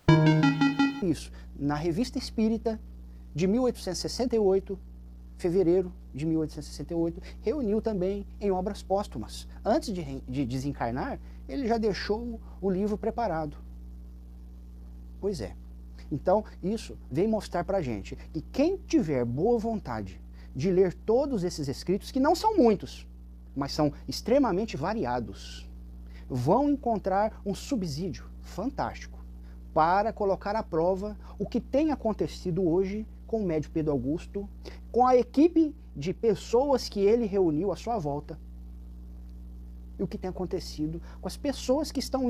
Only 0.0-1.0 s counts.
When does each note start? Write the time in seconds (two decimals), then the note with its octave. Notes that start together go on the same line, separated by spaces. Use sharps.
0.08 D#3 E4
0.26 D#4
0.43 C#4
0.61 C#4
0.78 C#4